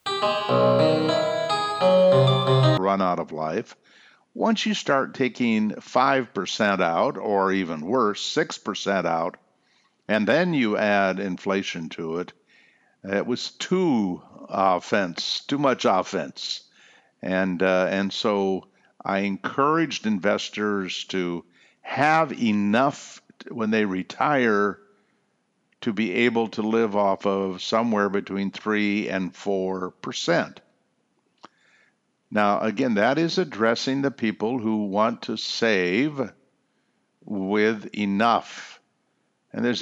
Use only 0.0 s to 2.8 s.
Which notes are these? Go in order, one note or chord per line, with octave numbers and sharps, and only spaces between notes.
G4
G#3
B1
D#3
E4
G#4
F#3
C3
D6
C3
D#4